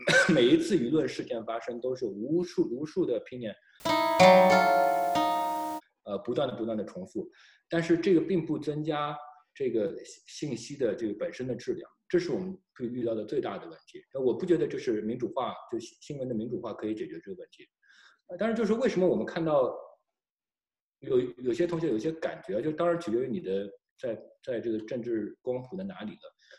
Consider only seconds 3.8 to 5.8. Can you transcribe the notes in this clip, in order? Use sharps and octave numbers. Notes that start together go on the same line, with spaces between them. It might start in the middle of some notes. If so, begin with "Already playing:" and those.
D#4 E4
F#3 G3
F4 A4
D#4